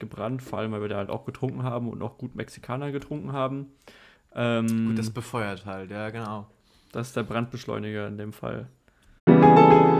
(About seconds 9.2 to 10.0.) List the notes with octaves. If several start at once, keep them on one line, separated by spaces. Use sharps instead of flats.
E2 C#3 E3 G3 B3
G#4 G#5
A4 A5
G#4 G#5